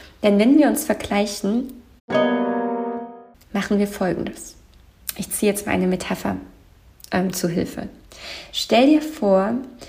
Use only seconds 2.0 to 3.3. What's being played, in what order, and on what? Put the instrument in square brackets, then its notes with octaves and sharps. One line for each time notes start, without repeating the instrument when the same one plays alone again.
[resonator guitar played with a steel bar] F#3 C#5 D#5 [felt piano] G3 B3 [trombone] A#3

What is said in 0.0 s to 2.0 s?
Denn wenn wir uns vergleichen,